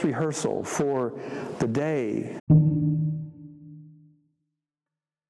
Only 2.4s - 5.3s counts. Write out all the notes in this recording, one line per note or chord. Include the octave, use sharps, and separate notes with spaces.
D#3 D4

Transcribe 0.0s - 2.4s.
rehearsal for the day,